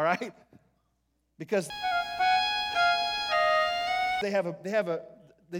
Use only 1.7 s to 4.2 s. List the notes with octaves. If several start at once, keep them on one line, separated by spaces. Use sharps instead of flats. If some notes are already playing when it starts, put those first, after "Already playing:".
Already playing: G#5
F#5
F5
F#5 G#5
F5 G#5
D#5 F5
F#5